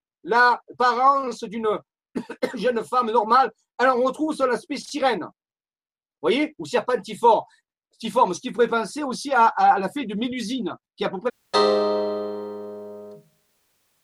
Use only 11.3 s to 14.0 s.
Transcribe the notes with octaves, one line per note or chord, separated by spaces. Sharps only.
G#2 D#4 G4 C5 E5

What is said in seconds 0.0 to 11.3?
l'apparence d'une jeune femme normale. Alors, on retrouve sur l'aspect sirène. Vous voyez Ou serpentiforme. Ce qui pourrait penser aussi à, la fée de Mélusine, qui est à peu près